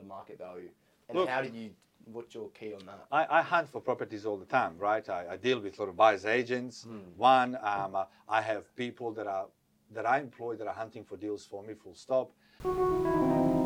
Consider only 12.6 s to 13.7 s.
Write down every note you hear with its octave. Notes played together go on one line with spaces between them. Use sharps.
F#4
F#4
E4
E4
D#4
C4
D#4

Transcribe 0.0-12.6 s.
market value? And Look- how do you, what's your key on that? I, I hunt for properties all the time, right? I, I deal with a lot of buyers agents. One, um, uh, I have people that are that I employ that are hunting for deals for me, full stop.